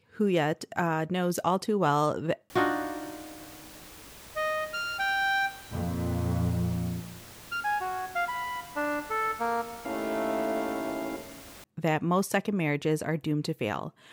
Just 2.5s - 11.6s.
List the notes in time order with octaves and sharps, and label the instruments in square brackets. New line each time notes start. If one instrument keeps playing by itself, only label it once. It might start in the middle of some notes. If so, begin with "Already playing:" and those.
[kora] D4 D#4 F4 F#4
[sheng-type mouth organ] D#5
F6
G5
[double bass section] F2 A#2
[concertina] F6
G#5
F#4
F5
B5
D4
A4
A#3
[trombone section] D#2 A3 [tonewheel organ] C#4 E4 F5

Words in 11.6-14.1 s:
that most second marriages are doomed to fail.